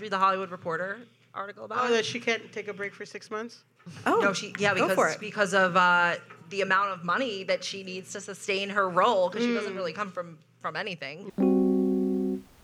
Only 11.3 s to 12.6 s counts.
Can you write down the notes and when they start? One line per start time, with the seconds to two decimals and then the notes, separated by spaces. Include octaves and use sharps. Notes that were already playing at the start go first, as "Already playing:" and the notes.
11.38 G3 C4 F#4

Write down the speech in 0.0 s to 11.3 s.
read the Hollywood Reporter article about? Oh, that she can't take a break for six months? Oh, no, she yeah go because for it. because of uh, the amount of money that she needs to sustain her role because she doesn't really come from from anything.